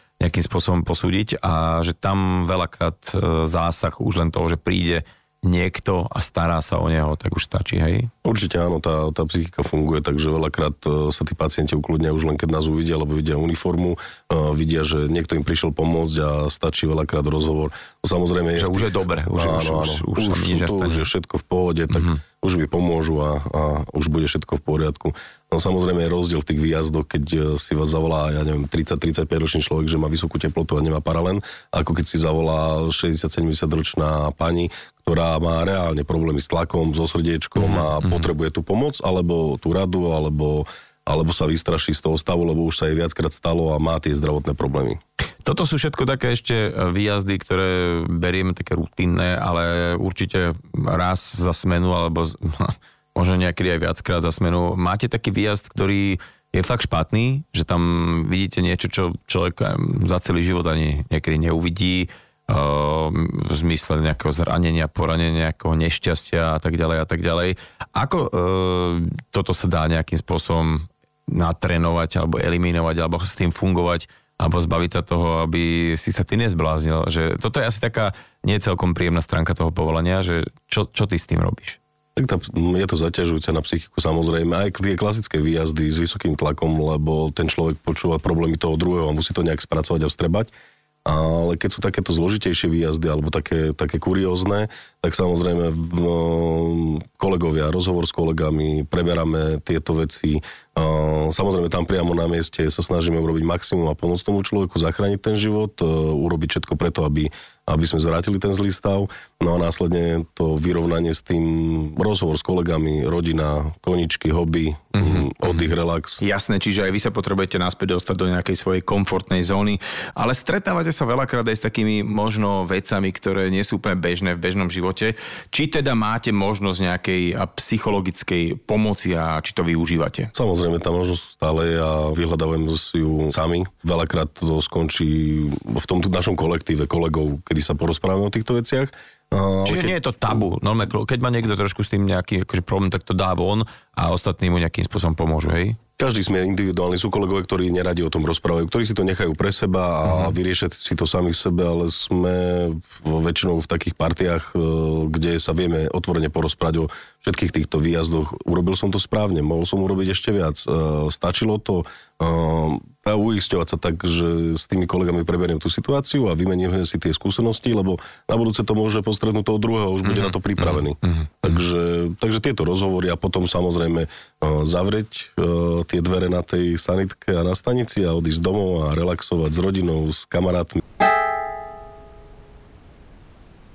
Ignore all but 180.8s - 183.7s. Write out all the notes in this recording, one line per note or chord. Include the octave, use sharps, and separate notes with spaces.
G#4 A4 E5 G5